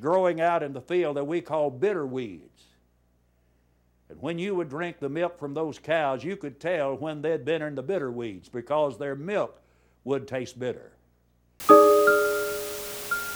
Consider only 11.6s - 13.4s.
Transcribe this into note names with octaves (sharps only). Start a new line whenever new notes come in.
D#4 G#4 D5 D#6
F6
F6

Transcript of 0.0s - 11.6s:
growing out in the field that we call bitter weeds. And when you would drink the milk from those cows, you could tell when they'd been in the bitter weeds because their milk would taste bitter.